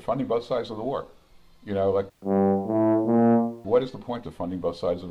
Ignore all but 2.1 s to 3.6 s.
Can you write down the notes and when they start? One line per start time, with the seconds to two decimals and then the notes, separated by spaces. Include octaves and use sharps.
2.25 G2
2.66 A2
3.06 A#2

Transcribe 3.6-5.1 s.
what is the point of funding both sides of